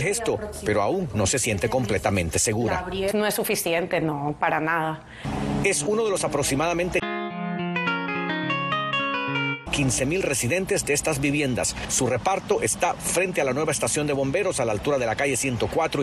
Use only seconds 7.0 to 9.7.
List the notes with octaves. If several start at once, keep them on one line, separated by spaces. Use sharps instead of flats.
G#3 F4
F3
F3
B4
C#4 A#4
G#4
F3
D#4
C#3
C#5
G#3 D#5
C#5
C#4
B4
C#3
A#4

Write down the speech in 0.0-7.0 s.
gesto, pero aún no se siente completamente segura. No es suficiente, no, para nada. Es uno de los aproximadamente